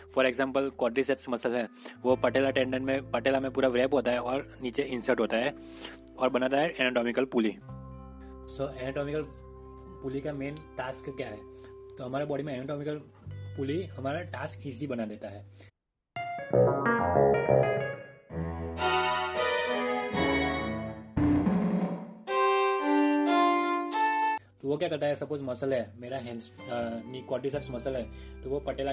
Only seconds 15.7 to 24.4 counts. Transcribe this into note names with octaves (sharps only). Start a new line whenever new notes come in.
F5
C#5
B1
C#3
A#3
F2
C#2
A#4
C2
G#4
C#5
E2
F#4 D#5 F#5 A5 B5 F6
A#4 B4 D5 D#5
B3 G#4
D#2 C#3 E4 F#5 C#6 A#6
A2
D1 B1 F2 D4
F3 F#3 G#3 A3
G4 C5
D4 G4
F4 F5
A4